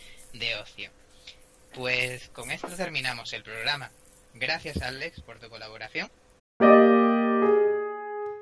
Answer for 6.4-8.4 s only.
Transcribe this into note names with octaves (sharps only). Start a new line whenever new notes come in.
A#3 G4 D5 D#5
G#4